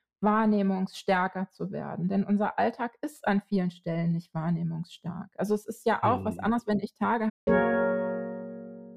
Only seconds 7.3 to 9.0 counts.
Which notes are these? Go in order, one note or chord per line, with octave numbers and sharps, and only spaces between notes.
F#3 A#3 G#4 A#4 C#5